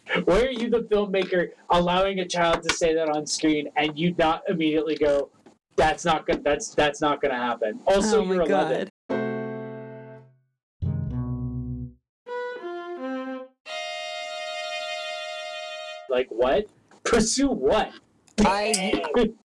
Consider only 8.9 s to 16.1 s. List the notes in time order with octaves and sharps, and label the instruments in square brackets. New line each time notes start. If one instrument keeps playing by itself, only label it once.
[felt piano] C3 A3 F#4 C5
[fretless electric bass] F#2 C3 D#3 G#3
C2 B2
[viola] B4
F4
C4
[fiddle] D#5 F5